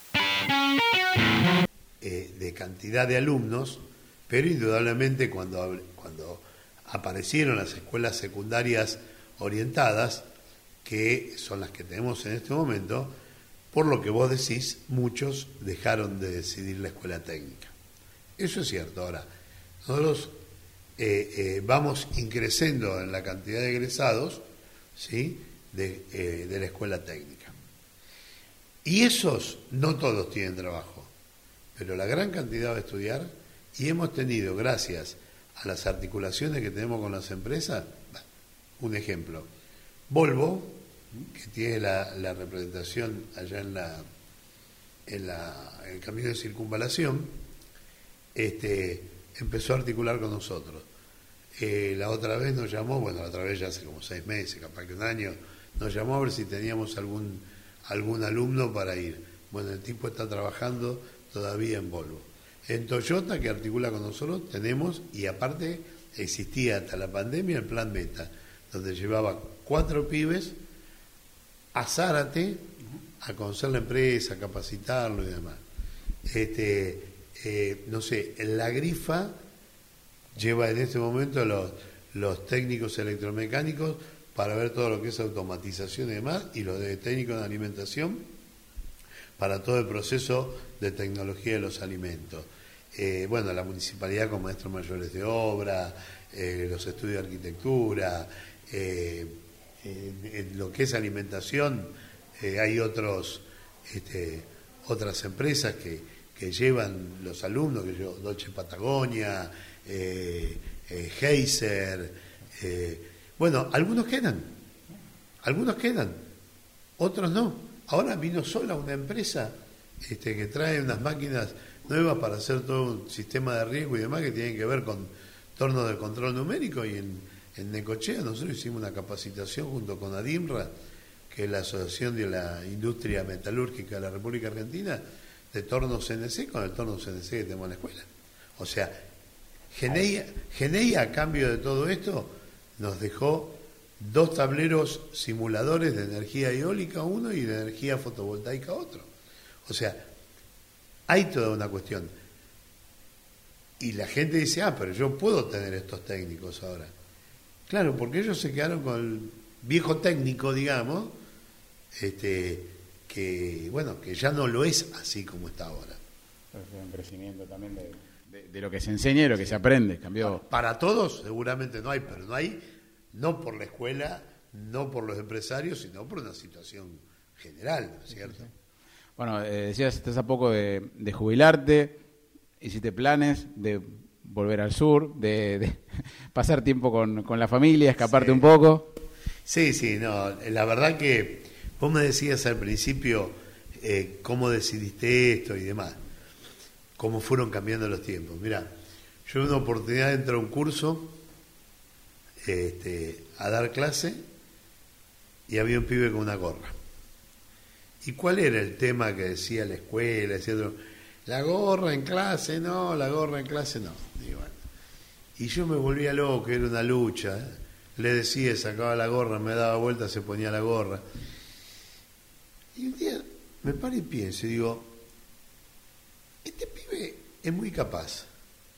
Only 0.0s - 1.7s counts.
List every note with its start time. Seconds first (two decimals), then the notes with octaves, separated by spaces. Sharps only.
0.15 D4 B5
0.49 C#4
0.78 A#4 A#5
0.94 F#4
1.17 E2 A2
1.44 F3 F#3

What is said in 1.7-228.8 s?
eh, de cantidad de alumnos, pero indudablemente cuando, cuando aparecieron las escuelas secundarias orientadas, que son las que tenemos en este momento, por lo que vos decís, muchos dejaron de decidir la escuela técnica. Eso es cierto. Ahora, nosotros eh, eh, vamos increciendo en la cantidad de egresados ¿sí? de, de la escuela técnica. Y esos no todos tienen trabajo, pero la gran cantidad va a estudiar y hemos tenido, gracias a las articulaciones que tenemos con las empresas, un ejemplo, Volvo, que tiene la, representación allá en, la, en, la, en el camino de circunvalación, este, empezó a articular con nosotros. Eh, la otra vez nos llamó, bueno, la otra vez ya hace como seis meses, capaz que un año, nos llamó a ver si teníamos algún, algún alumno para ir. Bueno, el tipo está trabajando todavía en Volvo. En Toyota, que articula con nosotros, tenemos, y aparte existía hasta la pandemia el plan Meta, donde llevaba cuatro pibes a Zárate a conocer la empresa, a capacitarlo y demás. Este, eh, no sé, la grifa lleva en este momento los, los técnicos electromecánicos para ver todo lo que es automatización y demás, y los de técnicos de alimentación para todo el proceso de tecnología de los alimentos. Eh, bueno, la municipalidad con maestros mayores de obra, eh, los estudios de arquitectura, en, lo que es alimentación hay otros, este, otras empresas que, que llevan los alumnos, que yo, Dolce Patagonia, eh, eh Heiser, eh, bueno, algunos quedan, algunos quedan, otros no. Ahora vino sola una empresa este, que trae unas máquinas nuevas para hacer todo un sistema de riesgo y demás que tienen que ver con tornos de control numérico y en, en Necochea nosotros hicimos una capacitación junto con ADIMRA, que es la Asociación de la Industria Metalúrgica de la República Argentina, de torno CNC con el torno CNC que tenemos en la escuela. O sea, Geneia, a cambio de todo esto nos dejó dos tableros simuladores de energía eólica uno y de energía fotovoltaica otro. O sea, hay toda una cuestión. Y la gente dice, ah, pero yo puedo tener estos técnicos ahora. Claro, porque ellos se quedaron con el viejo técnico, digamos, este, que bueno, que ya no lo es así como está ahora. Es un crecimiento también de, lo que se enseña y lo que se aprende, cambió. Para, todos seguramente no hay, pero no hay, no por la escuela, no por los empresarios, sino por una situación general, ¿no es cierto? Bueno, eh, decías, estás a poco de, jubilarte, hiciste planes de volver al sur, de, pasar tiempo con, con, la familia, escaparte un poco. Sí, sí, no, la verdad que Vos me decías al principio eh, cómo decidiste esto y demás, cómo fueron cambiando los tiempos. Mira, yo tuve una oportunidad de entrar a un curso este, a dar clase y había un pibe con una gorra. ¿Y cuál era el tema que decía la escuela? Decía la gorra en clase, no, la gorra en clase, no. Y, yo me volvía loco, era una lucha. ¿eh? Le decía, sacaba la gorra, me daba vuelta, se ponía la gorra. Y un día me paro y pienso y digo, es muy capaz.